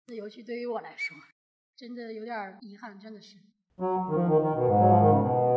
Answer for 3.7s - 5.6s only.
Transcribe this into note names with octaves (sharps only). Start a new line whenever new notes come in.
F#3
D#3
F3
D#3
D#3
B2
G#2
F#3
F3
D#3
C#3
B2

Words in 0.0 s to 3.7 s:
尤其对于我来说，真的有点遗憾，真的是。